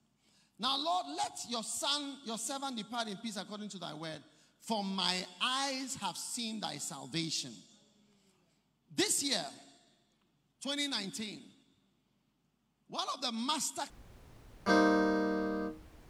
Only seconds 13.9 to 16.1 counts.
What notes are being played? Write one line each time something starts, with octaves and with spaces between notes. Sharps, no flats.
G3 A#3 D#4 C5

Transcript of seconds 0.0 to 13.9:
Now, Lord, let your son, your servant depart in peace according to thy word, for my eyes have seen thy salvation. This year, 2019, one of the master